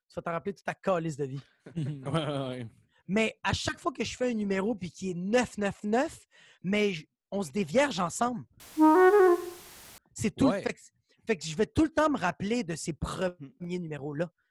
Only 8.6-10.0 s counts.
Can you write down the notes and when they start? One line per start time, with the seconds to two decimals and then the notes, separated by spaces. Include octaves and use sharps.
8.78 D#4
8.95 F#4
9.12 G#4
9.20 F#4
9.28 F4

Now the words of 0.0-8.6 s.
Tu vas t'en rappeler toute ta calice de vie. Ouais, ouais, ouais. Mais à chaque fois que je fais un numéro puis qui est 999, mais je- on se dévierge ensemble.